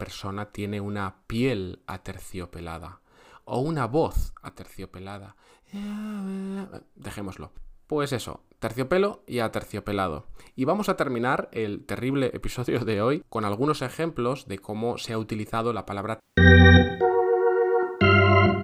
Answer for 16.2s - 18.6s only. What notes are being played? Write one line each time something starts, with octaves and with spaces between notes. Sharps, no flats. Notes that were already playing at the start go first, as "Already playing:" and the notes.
F2 B3 G4 G5 A#6
F#4 A#4
G2 G3 F4 E5 C6 F6